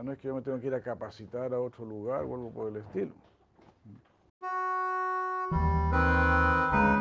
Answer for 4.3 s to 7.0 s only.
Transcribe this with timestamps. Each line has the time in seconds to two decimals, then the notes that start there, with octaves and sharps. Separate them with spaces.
4.42 F#4
5.51 D#2 E3 G3
5.92 D#3 C4 B4
6.72 D2 C#3 G#3 D#4 B4